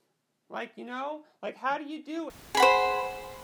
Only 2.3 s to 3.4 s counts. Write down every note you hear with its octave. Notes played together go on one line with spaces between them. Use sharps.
G#4 C5 F#5 B5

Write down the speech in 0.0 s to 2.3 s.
Like, you know, like how do you do